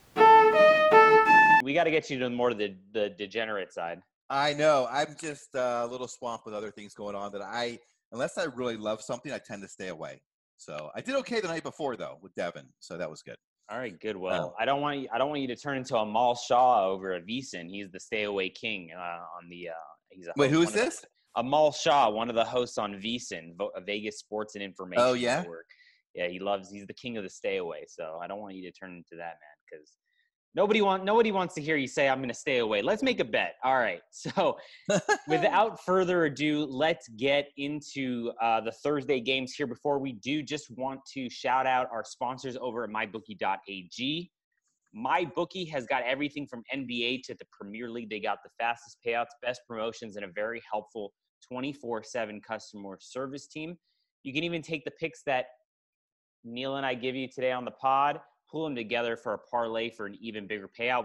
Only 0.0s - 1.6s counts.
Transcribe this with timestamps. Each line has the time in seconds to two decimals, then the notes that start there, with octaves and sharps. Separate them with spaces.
0.17 A4
0.56 D#5
0.91 A4
1.26 A5